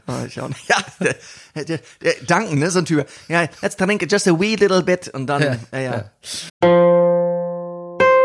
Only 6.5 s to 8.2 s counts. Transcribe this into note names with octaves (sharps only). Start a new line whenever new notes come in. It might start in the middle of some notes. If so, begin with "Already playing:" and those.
F3
C5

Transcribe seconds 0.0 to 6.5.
Oh, ich auch nicht. Ja, der, der, der Duncan, ne, so ein Typ. Ja, let's drink just a wee little bit und dann, ja, ja. ja.